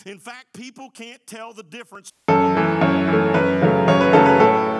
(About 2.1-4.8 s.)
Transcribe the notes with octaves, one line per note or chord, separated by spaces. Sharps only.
F#2 A4
E3 A3
F#2 C#5
E3 A3
F#2 B4
C#3 F#3 A3
F#2 C#5
B4
C#3 F#3 A3 A4
B4
A2 A4